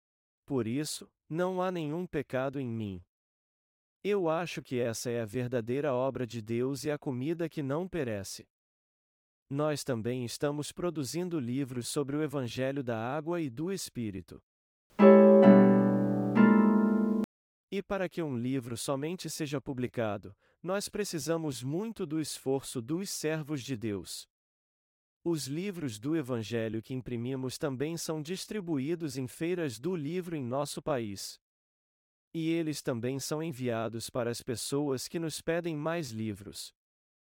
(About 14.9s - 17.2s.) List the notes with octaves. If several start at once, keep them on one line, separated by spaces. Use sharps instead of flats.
G#3 E4 G4 A4 C#5
B2 G3 D4 E5 F#5
G#3 A#3 E4 F4 A4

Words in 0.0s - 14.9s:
Por isso, não há nenhum pecado em mim. Eu acho que essa é a verdadeira obra de Deus e a comida que não perece. Nós também estamos produzindo livros sobre o Evangelho da Água e do Espírito.